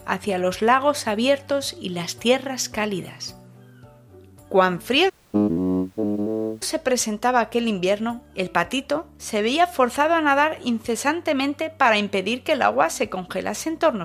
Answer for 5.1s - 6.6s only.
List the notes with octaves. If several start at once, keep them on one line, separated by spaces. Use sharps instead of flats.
G#2
E2
F#2
A2
G#2
G#2
A2